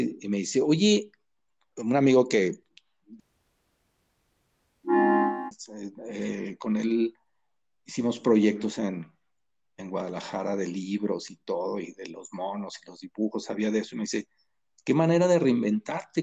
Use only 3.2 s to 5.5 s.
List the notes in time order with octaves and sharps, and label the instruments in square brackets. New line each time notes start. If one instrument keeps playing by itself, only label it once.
[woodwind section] G#3 C4 C#4 D#4 F4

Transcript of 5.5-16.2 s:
eh, con él hicimos proyectos en, en Guadalajara de libros y todo, y de los monos y los dibujos, sabía de eso, y me dice, qué manera de reinventarte